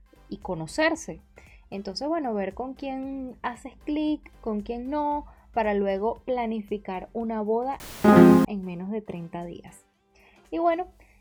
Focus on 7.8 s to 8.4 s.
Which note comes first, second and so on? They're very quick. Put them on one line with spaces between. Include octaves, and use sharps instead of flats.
G#3 G#4 C4 F3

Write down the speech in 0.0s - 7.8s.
y conocerse. Entonces, bueno, ver con quién haces clic, con quién no, para luego planificar una boda